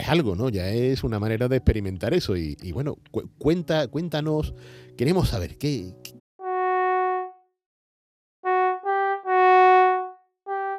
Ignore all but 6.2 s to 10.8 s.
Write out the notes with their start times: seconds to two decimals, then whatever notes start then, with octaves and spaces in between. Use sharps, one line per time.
6.42 F#4
8.45 F#4
8.85 G4
9.26 F#4
10.47 G4